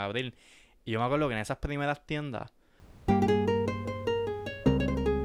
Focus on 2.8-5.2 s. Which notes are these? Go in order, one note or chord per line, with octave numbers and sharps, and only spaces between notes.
G2 G3 A#3 G4
G4
G#4
A#4
C5
C5
A#4
G#4
C#5
C#2 C#3 G3 C4 A#4
C#5
C5
A#4
G#4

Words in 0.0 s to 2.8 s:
a abrir. Y yo me acuerdo que en esas primeras tiendas,